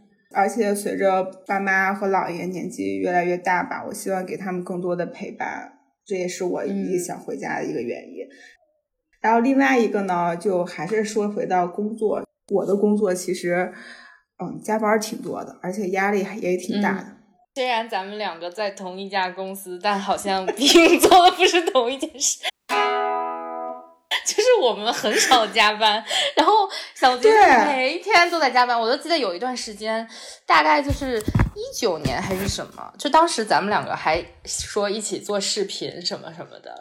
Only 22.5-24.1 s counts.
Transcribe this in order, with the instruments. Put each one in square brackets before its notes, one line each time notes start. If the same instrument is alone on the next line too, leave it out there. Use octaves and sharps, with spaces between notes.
[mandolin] B3 E4 G#4